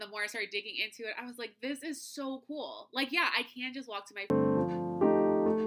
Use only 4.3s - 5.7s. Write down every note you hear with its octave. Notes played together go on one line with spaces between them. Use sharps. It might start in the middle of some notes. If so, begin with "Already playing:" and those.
Already playing: G2 D3 A3 C4
F3
A3 D#4 G4
A3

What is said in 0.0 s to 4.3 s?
the more I started digging into it, I was like, this is so cool. Like, yeah, I can just walk to my